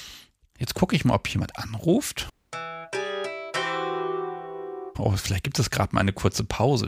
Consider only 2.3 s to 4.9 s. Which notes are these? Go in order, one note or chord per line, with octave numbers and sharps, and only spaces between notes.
E3
G3 G#4
E4
E3 F#4 G4 C5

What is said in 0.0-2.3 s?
Jetzt gucke ich mal, ob jemand anruft.